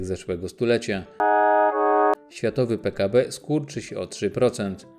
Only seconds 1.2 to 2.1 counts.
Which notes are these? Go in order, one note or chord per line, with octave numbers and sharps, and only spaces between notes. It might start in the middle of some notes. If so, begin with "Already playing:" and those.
Already playing: D#4 G#4 D#5 F#5
D#4 G#4 C#5 F#5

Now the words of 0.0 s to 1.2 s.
zeszłego stulecia.